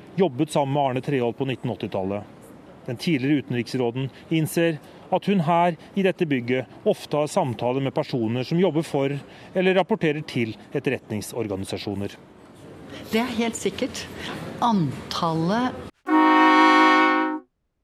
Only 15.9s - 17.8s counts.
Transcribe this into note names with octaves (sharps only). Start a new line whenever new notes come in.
C4 D#4 F#4